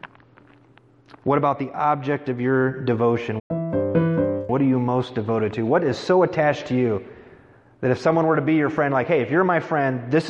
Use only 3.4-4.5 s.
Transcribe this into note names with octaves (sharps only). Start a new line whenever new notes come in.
E3 E5
G2 C5
E3 B4
G2 C5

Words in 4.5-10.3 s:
What are you most devoted to? What is so attached to you that if someone were to be your friend, like, hey, if you're my friend, this